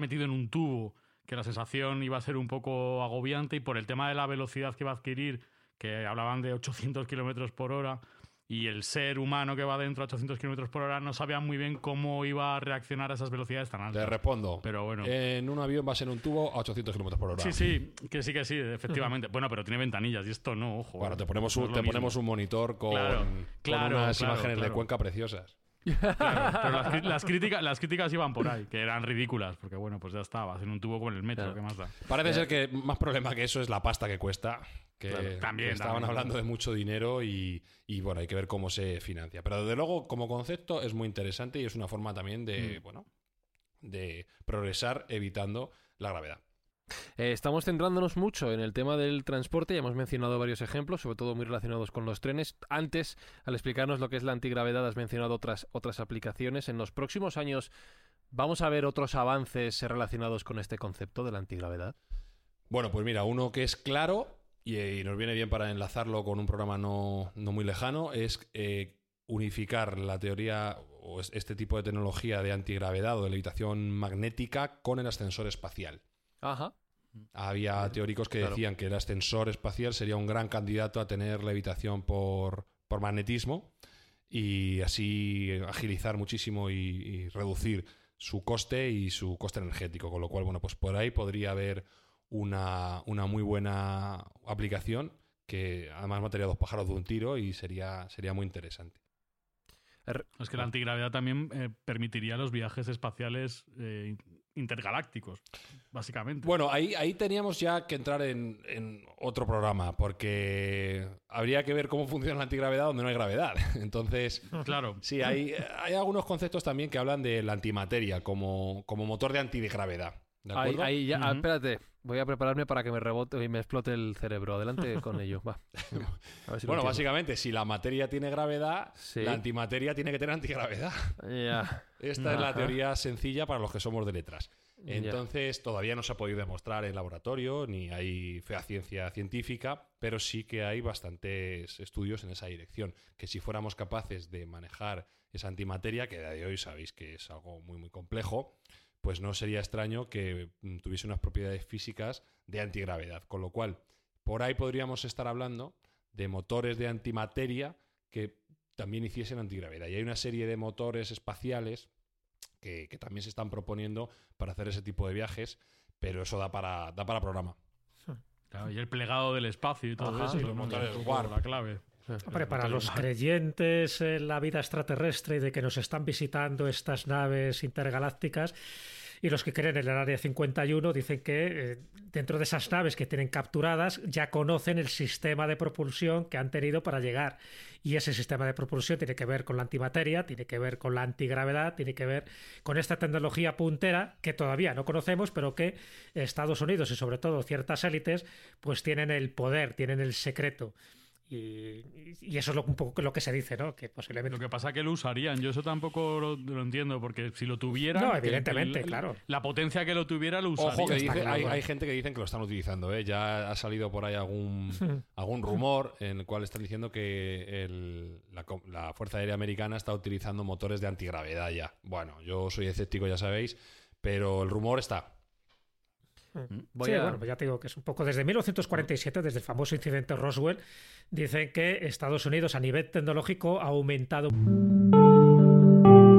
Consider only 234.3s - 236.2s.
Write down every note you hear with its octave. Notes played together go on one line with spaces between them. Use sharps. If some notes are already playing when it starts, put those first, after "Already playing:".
Already playing: A2
G3
G3
D3 A4
D3
G3
G3
A#2 G4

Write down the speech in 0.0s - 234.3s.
metido en un tubo, que la sensación iba a ser un poco agobiante, y por el tema de la velocidad que va a adquirir, que hablaban de 800 kilómetros por hora y el ser humano que va dentro a 800 kilómetros por hora no sabía muy bien cómo iba a reaccionar a esas velocidades tan altas. Te respondo. Pero bueno. En un avión va a ser un tubo a 800 kilómetros por hora. Sí, sí, que sí, que sí, efectivamente. bueno, pero tiene ventanillas y esto no, ojo. Bueno, te ponemos, un, te ponemos un monitor con, claro, unas imágenes de Cuenca preciosas. Pero las, críticas, las críticas iban por ahí, que eran ridículas, porque bueno, pues ya estaba, en un tubo con el metro, ¿qué más da? Parece ser que más problema que eso es la pasta que cuesta, que, también, estaban hablando de mucho dinero y, bueno, hay que ver cómo se financia. Pero desde luego, como concepto, es muy interesante y es una forma también de, mm. bueno, de progresar evitando la gravedad. Eh, estamos centrándonos mucho en el tema del transporte, ya hemos mencionado varios ejemplos, sobre todo muy relacionados con los trenes. Antes, al explicarnos lo que es la antigravedad, has mencionado otras, otras aplicaciones. En los próximos años, ¿vamos a ver otros avances relacionados con este concepto de la antigravedad? Bueno, pues mira, uno que es claro y, nos viene bien para enlazarlo con un programa no, muy lejano es eh, unificar la teoría o este tipo de tecnología de antigravedad o de levitación magnética con el ascensor espacial. Ajá. Había teóricos que decían que el ascensor espacial sería un gran candidato a tener levitación por, por magnetismo y así agilizar muchísimo y, reducir su coste y su coste energético. Con lo cual, bueno, pues por ahí podría haber una, una muy buena aplicación que además mataría dos pájaros de un tiro y sería, sería muy interesante. Es que la antigravedad también eh, permitiría los viajes espaciales eh, intergalácticos, básicamente. Bueno, ahí, ahí teníamos ya que entrar en, en, otro programa, porque habría que ver cómo funciona la antigravedad donde no hay gravedad. Entonces, claro. Sí, hay, hay algunos conceptos también que hablan de la antimateria como, como motor de antigravedad. ¿De ahí, acuerdo? ahí ya, ah, espérate, voy a prepararme para que me rebote y me explote el cerebro. Adelante con ello, va. A ver si bueno, básicamente, si la materia tiene gravedad, sí. la antimateria tiene que tener antigravedad. Ya. Esta Ajá. es la teoría sencilla para los que somos de letras. Entonces, todavía no se ha podido demostrar en laboratorio, ni hay ciencia científica, pero sí que hay bastantes estudios en esa dirección. Que si fuéramos capaces de manejar esa antimateria, que a día de hoy sabéis que es algo muy, muy complejo, pues no sería extraño que mm, tuviese unas propiedades físicas de antigravedad. Con lo cual, por ahí podríamos estar hablando de motores de antimateria que también hiciesen antigravedad. Y hay una serie de motores espaciales que, que, también se están proponiendo para hacer ese tipo de viajes, pero eso da para, da para programa. Claro, y el plegado del espacio y todo Ajá, eso. y los motores warp. La clave. Para los creyentes en la vida extraterrestre y de que nos están visitando estas naves intergalácticas, y los que creen en el área 51 dicen que eh, dentro de esas naves que tienen capturadas ya conocen el sistema de propulsión que han tenido para llegar. Y ese sistema de propulsión tiene que ver con la antimateria, tiene que ver con la antigravedad, tiene que ver con esta tecnología puntera que todavía no conocemos, pero que Estados Unidos y sobre todo ciertas élites pues tienen el poder, tienen el secreto. Y, y, eso es lo, un poco lo que se dice, ¿no? Que posiblemente. Lo que pasa es que lo usarían. Yo eso tampoco lo, lo entiendo, porque si lo tuvieran. No, evidentemente, que, claro. La potencia que lo tuviera lo usarían. Ojo, que dice, hay, hay, gente que dicen que lo están utilizando, ¿eh? Ya ha salido por ahí algún, algún rumor en el cual están diciendo que el, la, la Fuerza Aérea Americana está utilizando motores de antigravedad ya. Bueno, yo soy escéptico, ya sabéis, pero el rumor está. Voy sí, a... bueno, pues ya te digo que es un poco desde 1947, desde el famoso incidente Roswell, dicen que Estados Unidos a nivel tecnológico ha aumentado